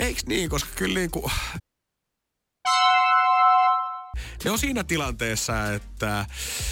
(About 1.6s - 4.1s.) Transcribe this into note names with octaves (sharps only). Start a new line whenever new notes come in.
F#5 C6 E6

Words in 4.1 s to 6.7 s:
ne on siinä tilanteessa, että